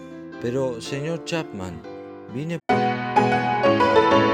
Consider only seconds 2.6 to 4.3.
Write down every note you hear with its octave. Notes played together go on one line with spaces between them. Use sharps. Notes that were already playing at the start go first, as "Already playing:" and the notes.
B2 G#3 B3 F#5
B2 G#3 B3 G#5
F#5
A2 G#3 C#4 C#5
B4
B4
A4
A2 G#3 C#4 C#5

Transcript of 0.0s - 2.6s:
Pero, señor Chapman, vine